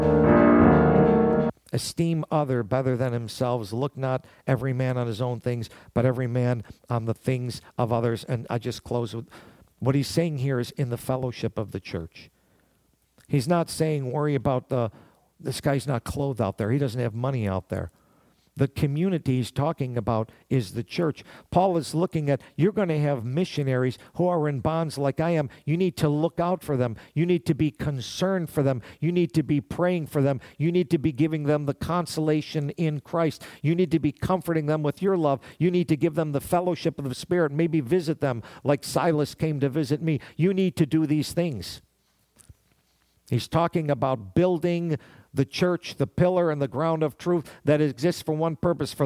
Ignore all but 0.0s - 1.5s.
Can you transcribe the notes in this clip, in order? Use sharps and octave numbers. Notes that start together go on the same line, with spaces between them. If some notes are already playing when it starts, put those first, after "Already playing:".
Already playing: D#2 D#3 A3 D4
A#1 A#2 G3 D4
D#2 D3 F#3 C4 F#4
D#3 F#3 A3
D#3 G3 A#3